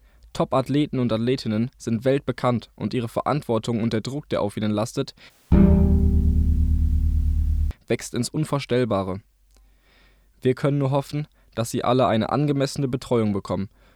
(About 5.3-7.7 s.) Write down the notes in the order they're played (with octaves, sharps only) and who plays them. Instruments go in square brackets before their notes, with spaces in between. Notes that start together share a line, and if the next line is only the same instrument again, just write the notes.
[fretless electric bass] D1 E2 G3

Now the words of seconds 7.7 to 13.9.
wächst ins Unvorstellbare. Wir können nur hoffen, dass sie alle eine angemessene Betreuung bekommen